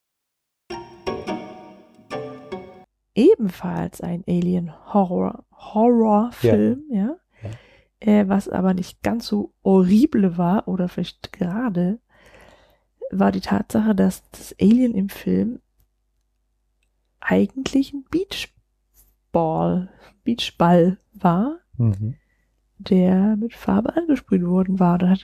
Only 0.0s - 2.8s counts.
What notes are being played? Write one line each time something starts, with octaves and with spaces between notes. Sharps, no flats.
F4 G5 A#5
A1 D3 A#3 F#4 G#5 C#6
A#2 A#3 D#4 F4 F#5 D6
D3 C4 D5 D6
F#3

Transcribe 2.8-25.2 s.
ebenfalls ein Alien-Horror, Horrorfilm, ja. Ja. Äh, was aber nicht ganz so horrible war, oder vielleicht gerade, war die Tatsache, dass das Alien im Film eigentlich ein Beachball, Beachball war, Mhm. der mit Farbe angesprüht worden war. Da hat